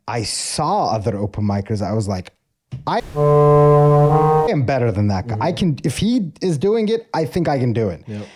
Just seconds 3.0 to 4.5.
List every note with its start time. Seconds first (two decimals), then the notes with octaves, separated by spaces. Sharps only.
3.13 D3
4.07 D#3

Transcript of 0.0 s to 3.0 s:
I saw other open micers, I was like, I